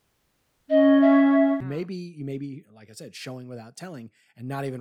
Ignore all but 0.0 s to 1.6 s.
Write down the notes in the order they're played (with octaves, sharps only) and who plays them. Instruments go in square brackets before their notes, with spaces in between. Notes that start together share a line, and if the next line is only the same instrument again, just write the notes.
[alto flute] C#4 [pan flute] D#5
[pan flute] E5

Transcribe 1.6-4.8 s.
You may be, you may be, like I said, showing without telling and not even